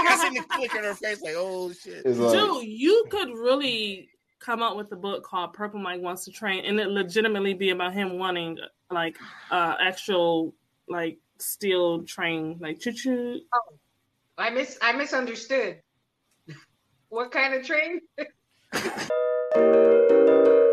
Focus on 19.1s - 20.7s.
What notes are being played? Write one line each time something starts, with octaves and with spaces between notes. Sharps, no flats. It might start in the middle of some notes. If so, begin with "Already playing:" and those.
Already playing: B4 D#5
D#5
A#3 E4 G4 A#4 C#5
A#4 C#5
A#4
B4
C#4 E4 G4 A#4 C#5
B4 D#5
A#4 C#5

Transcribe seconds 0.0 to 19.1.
I seen the click in her face, like, oh shit. Like, Dude, you could really come up with a book called Purple Mike Wants to Train and it legitimately be about him wanting like uh actual like steel train, like choo choo. I miss. I misunderstood. What kind of train?